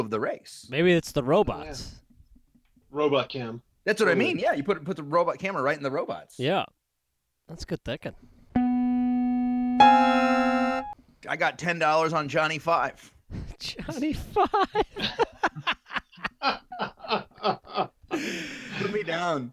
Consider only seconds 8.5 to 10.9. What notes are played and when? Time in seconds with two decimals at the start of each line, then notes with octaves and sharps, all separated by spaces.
8.56 B3
9.80 C4 F5 G#5 E6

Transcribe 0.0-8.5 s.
of the race. Maybe it's the robots. Robot cam. That's what I mean. Yeah, you put put the robot camera right in the robots. Yeah. That's good thinking.